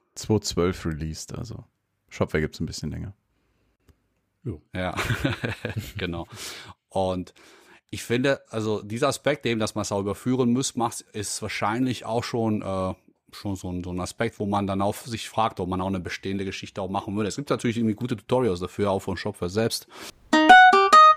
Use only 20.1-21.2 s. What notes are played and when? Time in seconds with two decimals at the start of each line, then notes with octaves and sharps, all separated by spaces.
20.33 D#4
20.49 F#5
20.73 G4
20.93 D#5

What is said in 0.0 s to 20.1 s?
2012 released, also Shopware gibt's ein bisschen länger. Jo. Ja, genau. Und ich finde, also dieser Aspekt, dem, dass man es auch überführen muss, macht, ist wahrscheinlich auch schon äh, schon so ein, so ein Aspekt, wo man dann auch sich fragt, ob man auch eine bestehende Geschichte auch machen würde. Es gibt natürlich irgendwie gute Tutorials dafür, auch von Shopware selbst,